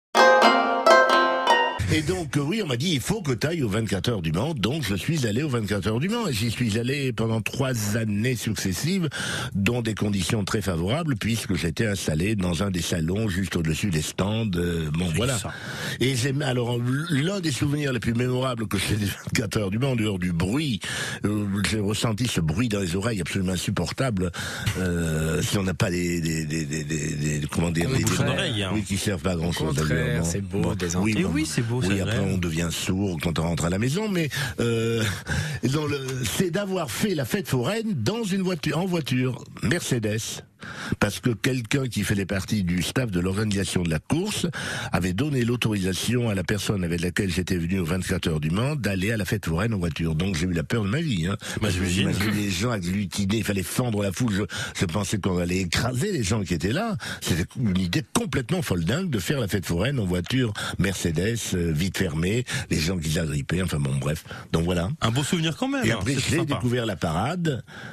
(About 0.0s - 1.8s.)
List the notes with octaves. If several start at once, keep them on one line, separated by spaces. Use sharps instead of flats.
A#3 G#4 C5
A#3 C4 F5
C5 E5
F3 C4
B4 A#5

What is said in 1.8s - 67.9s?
Et donc, euh, oui, on m'a dit, il faut que tu ailles aux 24 heures du Mans. Donc, je suis allé aux 24 heures du Mans. Et j'y suis allé pendant trois années successives, dans des conditions très favorables, puisque j'étais installé dans un des salons juste au-dessus des stands. euh, bon, voilà. ça. Et j'ai, alors, l'un des souvenirs les plus mémorables que j'ai des 24 heures du Mans, en dehors du bruit, euh, j'ai ressenti ce bruit dans les oreilles absolument insupportable, euh, si on n'a pas des, des, des, des, des- des- comment dire, Des des bouchons vrais- d'oreille, hein. Oui, qui servent pas à grand chose c'est beau, des oui, bon, oui, c'est beau, Oui, après vrai. on devient sourd quand on rentre à la maison, mais euh, c'est d'avoir fait la fête foraine dans une voiture, en voiture Mercedes. Parce que quelqu'un qui faisait partie du staff de l'organisation de la course avait donné l'autorisation à la personne avec laquelle j'étais venu aux 24 heures du Mans d'aller à la fête foraine en voiture. Donc j'ai eu la peur de ma vie. Hein. Bah, j'imagine. les gens agglutinés, il fallait fendre la foule. Je, je pensais qu'on allait écraser les gens qui étaient là. C'était une idée complètement folle dingue de faire la fête foraine en voiture Mercedes, euh, vite fermée, les gens qui l'agrippaient, enfin bon bref. Donc voilà. Un beau souvenir quand même. Et hein, après, j'ai découvert la parade.